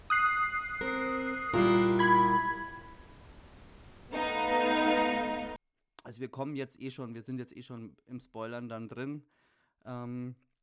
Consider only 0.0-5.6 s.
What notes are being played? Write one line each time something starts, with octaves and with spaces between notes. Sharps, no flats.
D#6 F#6 C7
C4 A#4
A#2 G3 E4 A#4
B5 G#6
A3 B3 D#4 F5